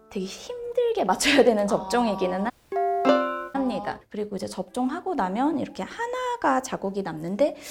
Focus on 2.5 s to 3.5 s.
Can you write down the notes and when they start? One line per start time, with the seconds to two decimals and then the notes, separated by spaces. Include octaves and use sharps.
2.72 G4 F5
3.05 C4 F4 D5 E6 F#6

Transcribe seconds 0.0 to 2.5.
되게 힘들게 맞춰야 되는 접종이기는 아.